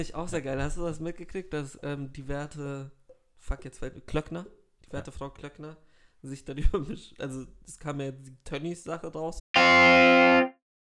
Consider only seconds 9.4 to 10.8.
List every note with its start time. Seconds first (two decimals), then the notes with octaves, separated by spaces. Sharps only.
9.56 C4 F4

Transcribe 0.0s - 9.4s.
ich auch sehr geil. Hast du das mitgekriegt, dass ähm, die Werte, fuck, jetzt fällt Klöckner, die werte Frau Klöckner, sich darüber, besch- also es kam ja die Tönnies Sache draus,